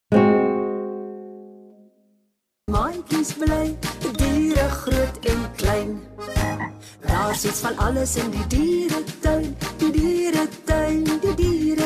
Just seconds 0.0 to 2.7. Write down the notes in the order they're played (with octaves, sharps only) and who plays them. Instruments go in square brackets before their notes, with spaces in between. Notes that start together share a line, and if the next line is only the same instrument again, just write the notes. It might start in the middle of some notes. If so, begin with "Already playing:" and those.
[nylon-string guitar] G#3 C4 F#4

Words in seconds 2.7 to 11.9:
maatjies bly, die diere groot en klein. Daar sit van alles in die dieretuin, die dieretuin, die dieretuin.